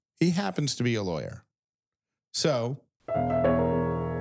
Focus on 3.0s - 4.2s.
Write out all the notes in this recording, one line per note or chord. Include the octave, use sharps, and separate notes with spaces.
E5
E1 F5
E5
E2 C#5
A#4
E2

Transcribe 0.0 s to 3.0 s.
he happens to be a lawyer. So